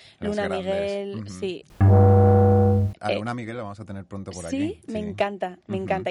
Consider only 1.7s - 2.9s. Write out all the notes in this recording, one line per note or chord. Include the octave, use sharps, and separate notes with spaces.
C#2 G2